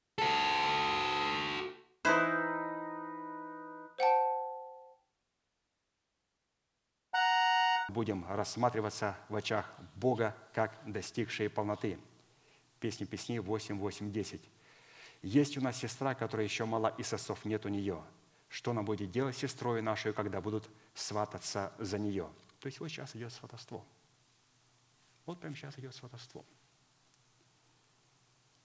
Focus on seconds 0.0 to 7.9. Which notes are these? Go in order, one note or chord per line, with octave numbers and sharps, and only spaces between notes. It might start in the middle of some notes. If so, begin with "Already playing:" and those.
F#4 A4
E3 D#4 E4 B4 C5
C5 F#5 G5 A5
F#5 A#5